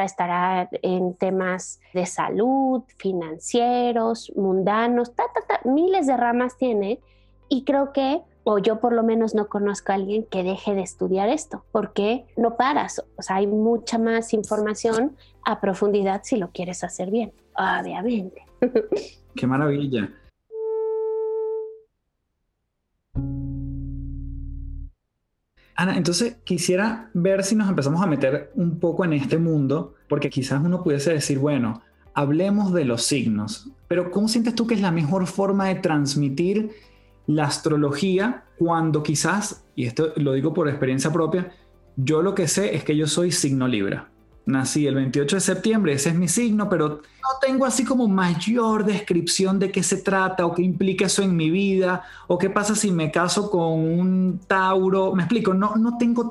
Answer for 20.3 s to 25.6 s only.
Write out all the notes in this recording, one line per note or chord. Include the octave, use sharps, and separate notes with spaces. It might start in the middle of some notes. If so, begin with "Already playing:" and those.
A4
D1 C3 C#4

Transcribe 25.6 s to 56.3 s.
Ana, entonces quisiera ver si nos empezamos a meter un poco en este mundo, porque quizás uno pudiese decir, bueno, hablemos de los signos, pero ¿cómo sientes tú que es la mejor forma de transmitir la astrología cuando quizás, y esto lo digo por experiencia propia, yo lo que sé es que yo soy signo Libra? Nací el 28 de septiembre, ese es mi signo, pero no tengo así como mayor descripción de qué se trata o qué implica eso en mi vida o qué pasa si me caso con un Tauro. Me explico, no, no tengo